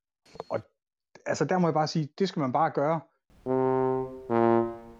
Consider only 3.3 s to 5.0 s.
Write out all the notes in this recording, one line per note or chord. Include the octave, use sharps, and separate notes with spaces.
C3
A#2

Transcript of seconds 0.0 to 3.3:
Og altså der må jeg bare sige, det skal man bare gøre